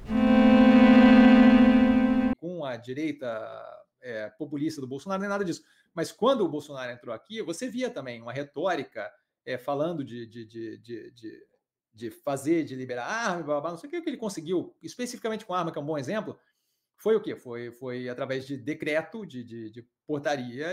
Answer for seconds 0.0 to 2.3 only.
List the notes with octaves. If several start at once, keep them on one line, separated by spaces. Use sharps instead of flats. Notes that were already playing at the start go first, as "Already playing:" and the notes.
A3 B3 C4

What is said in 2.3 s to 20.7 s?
com a direita é, populista do Bolsonaro, nem nada disso. Mas quando o Bolsonaro entrou aqui, você via também uma retórica é, falando de, de, de, de, de fazer, de liberar arma, blá, blá, não sei o que, que ele conseguiu, especificamente com arma, que é um bom exemplo, foi o quê? Foi, foi através de decreto, de, de, de portaria,